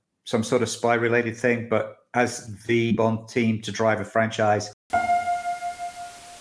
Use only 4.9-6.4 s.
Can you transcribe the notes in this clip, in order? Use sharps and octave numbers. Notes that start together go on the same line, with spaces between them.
F5